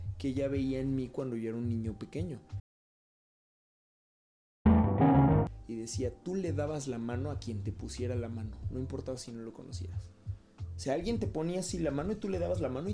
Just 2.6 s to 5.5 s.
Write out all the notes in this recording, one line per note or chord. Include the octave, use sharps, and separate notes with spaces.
E2 G3 A3
G2 B2
C3 D#3 B3 C#4
D2 C#3 A3 C#4
G#1 F#2 D#3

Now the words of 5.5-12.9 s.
Y decía, tú le dabas la mano a quien te pusiera la mano, no importaba si no lo conocieras. O sea, alguien te ponía así la mano y tú le dabas la mano y